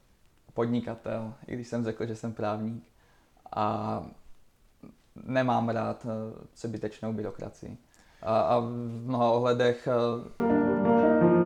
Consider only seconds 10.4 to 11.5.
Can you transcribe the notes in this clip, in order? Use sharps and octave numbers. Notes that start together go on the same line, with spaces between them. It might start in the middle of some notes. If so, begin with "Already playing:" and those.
Already playing: G3 A#3
D4
G3
A#3
D#4
F3